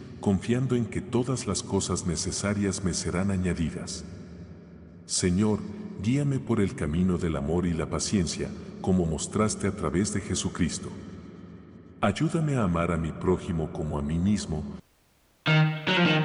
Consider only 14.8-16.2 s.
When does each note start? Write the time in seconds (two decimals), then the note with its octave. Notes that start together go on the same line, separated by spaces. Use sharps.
15.47 D#3
15.88 F#3
15.97 F3
16.06 D#3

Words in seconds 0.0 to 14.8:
confiando en que todas las cosas necesarias me serán añadidas. Señor, guíame por el camino del amor y la paciencia, como mostraste a través de Jesucristo. Ayúdame a amar a mi prójimo como a mí mismo